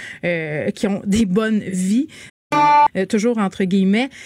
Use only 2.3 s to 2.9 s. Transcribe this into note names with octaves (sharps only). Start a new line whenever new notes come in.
D4